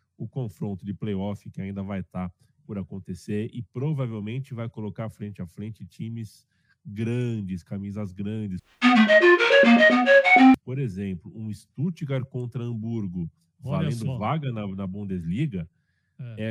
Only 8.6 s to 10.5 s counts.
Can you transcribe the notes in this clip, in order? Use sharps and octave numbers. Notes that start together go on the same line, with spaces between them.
B3
A3
D#5
F4
A#4
C#5
A#3
D#5
B3
C#5
F#5
C4